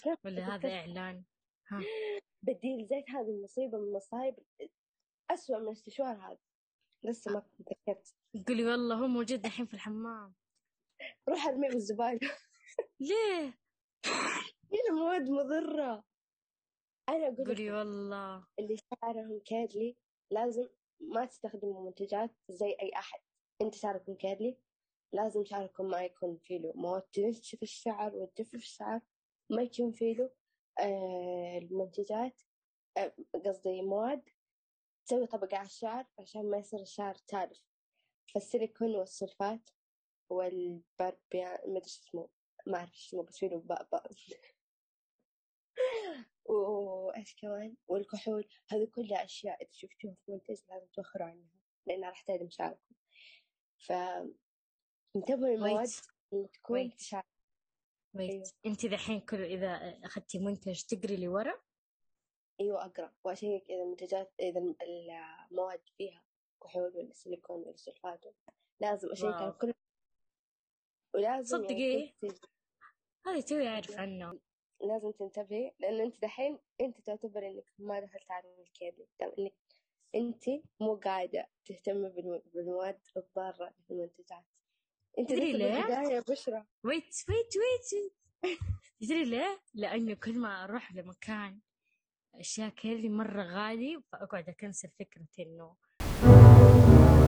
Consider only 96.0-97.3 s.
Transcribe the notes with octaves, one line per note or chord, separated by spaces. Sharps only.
C2 G2 A#2 D3 B3
D#2 C3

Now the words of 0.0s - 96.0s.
ولا هذا. إعلان؟ ها. بديل زيت هذه المصيبة من المصايب. أسوأ من الاستشوار هذا. لسه ما تذكرت. قولي والله هو موجود الحين في الحمام. روح ارميه بالزبالة ليه؟ هي مواد مضرة. أنا أقول قولي والله. اللي شعرهم curly لازم ما تستخدموا منتجات زي أي أحد. أنت شعركم curly لازم شعركم ما يكون فيه له مواد تنشف الشعر وتجفف الشعر ما يكون فيه له آه المنتجات آه، قصدي مواد تسوي طبقة على الشعر عشان ما يصير الشعر تالف. فالسيليكون والسلفات والبربيان ما أدري اسمه ما أعرف اسمه بس فيه باء وإيش كمان والكحول هذه كلها أشياء إذا شفتوها في منتج لازم توخروا عنها لأنها راح تهدم شعركم فانتبهوا للمواد Wait. اللي تكون. في ويت أيوة. انت دحين كل إذا أخذتي منتج تقري لي ورا أيوة أقرأ وأشيك إذا المنتجات إذا المواد فيها كحول ولا سيليكون ولا سلفات لازم أشيك على. كل ولازم صدقي. يعني هذه توي أعرف عنه لازم تنتبهي لأن أنت دحين أنت تعتبر إنك ما دخلت عالم الكيمياء إنك أنت مو قاعدة تهتمي بالمو- بالمواد الضارة المنتجات. أنت تدري ليه؟ بشرى. ويت ويت ويت تدري ليه؟ لأنه كل ما أروح لمكان أشياء كذي مرة غالي فأقعد أكنسل فكرة إنه